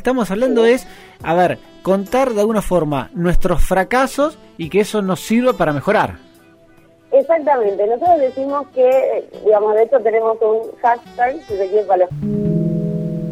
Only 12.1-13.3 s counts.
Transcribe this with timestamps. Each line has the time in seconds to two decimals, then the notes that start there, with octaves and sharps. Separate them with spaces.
12.11 D3
12.22 G#3
12.34 F3
12.45 E3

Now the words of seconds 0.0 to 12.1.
estamos hablando sí. es, a ver, contar de alguna forma nuestros fracasos y que eso nos sirva para mejorar. Exactamente, nosotros decimos que, digamos, de hecho tenemos un hashtag, si se quiere, para los